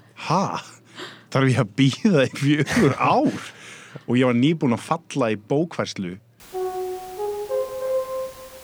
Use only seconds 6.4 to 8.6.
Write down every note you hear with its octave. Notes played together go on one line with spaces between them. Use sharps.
F#4
G#4
C5
C5